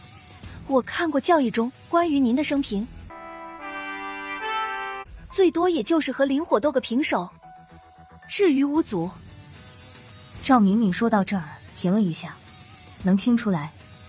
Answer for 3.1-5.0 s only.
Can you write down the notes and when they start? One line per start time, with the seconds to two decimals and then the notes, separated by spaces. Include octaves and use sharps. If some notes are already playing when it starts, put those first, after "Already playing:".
Already playing: G3 B3 E4
3.56 G3 D4 G4
4.39 C4 G4 A4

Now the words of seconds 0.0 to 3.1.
我看过教义中关于您的生平，